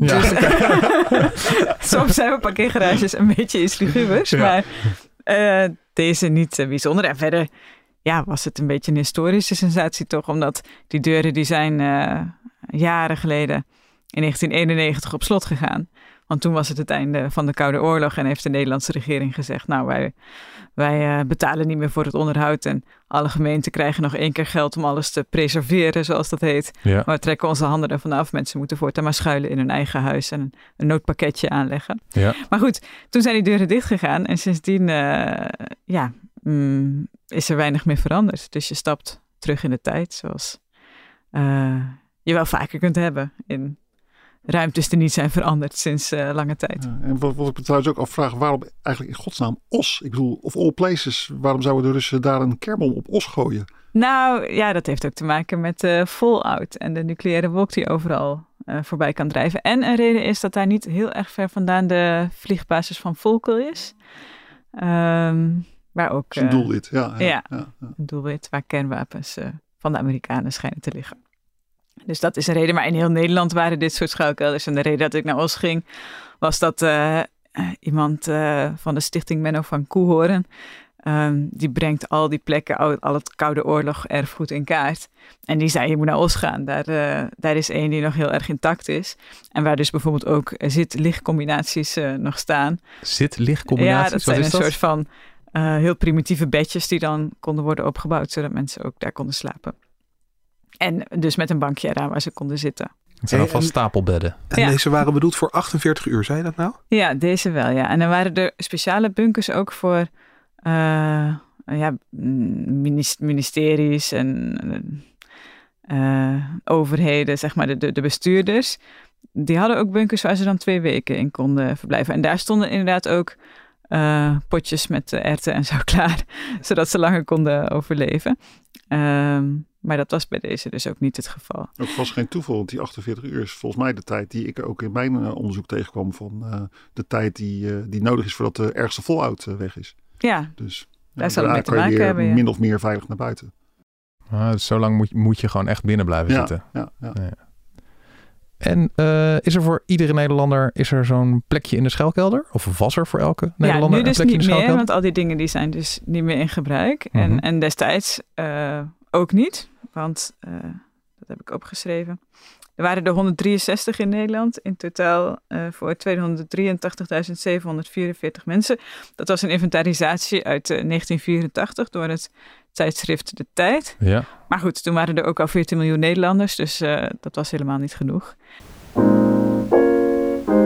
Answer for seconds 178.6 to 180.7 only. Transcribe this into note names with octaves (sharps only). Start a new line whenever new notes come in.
A#2 G#3 C4 D#4
A#3 C#4 F4 A#4 C#5
G#3 D#4 G4 C5